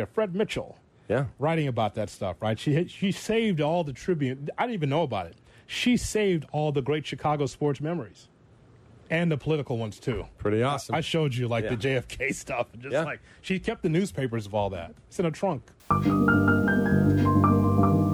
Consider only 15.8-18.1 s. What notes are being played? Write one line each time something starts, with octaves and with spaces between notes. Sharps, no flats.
G1 D6
G2 D#6
A#3
F6
G2
A#3 F6
G2
G6
A#3
G#6
G1
G2
A#3 C6
G2
D6
A#3
G2 C6
G2
D6
D#3